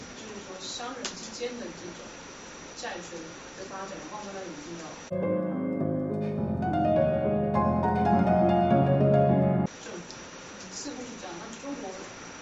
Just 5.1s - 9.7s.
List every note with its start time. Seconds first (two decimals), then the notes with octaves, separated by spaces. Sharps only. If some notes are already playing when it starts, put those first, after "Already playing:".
Already playing: G#1 F#3 C5 C#5
5.22 G#2 C5
5.51 C4
5.80 G#1
6.10 G#3
6.38 F1
6.62 F#5
6.67 D#3
6.73 F5
6.85 D#5
6.96 D#2 C#5
7.25 G#3
7.54 F1 G#5 C6
7.83 G#3 F#5 A#5
7.96 F#5
8.05 F5 G#5
8.12 F#2
8.19 F5
8.27 D#5 F#5
8.41 F3
8.49 F5 G#5
8.70 C#3 C#5 F5
8.86 C#5
9.00 G#3 D#5
9.13 C#5 F5
9.29 F#2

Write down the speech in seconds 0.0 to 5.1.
是说商人之间的这种债权的发展，然后慢慢引进到